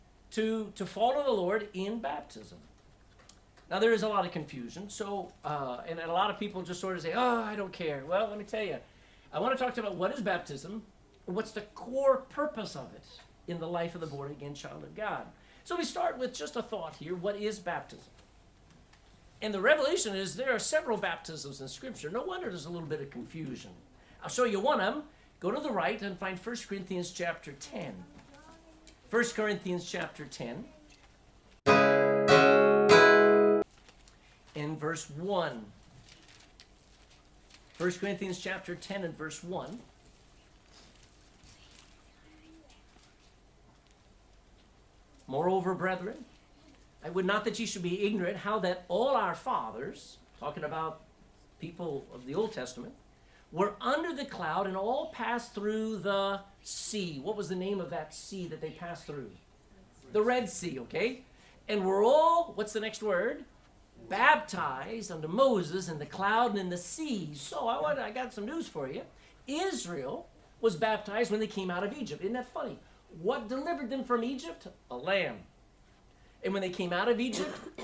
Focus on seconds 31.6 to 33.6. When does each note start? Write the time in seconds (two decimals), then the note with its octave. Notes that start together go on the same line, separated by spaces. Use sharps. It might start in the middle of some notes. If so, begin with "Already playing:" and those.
31.66 C#3 G#3 E4 G#4 B4
32.28 G#3 C#4 F#4 E5
32.89 G#3 E4 B4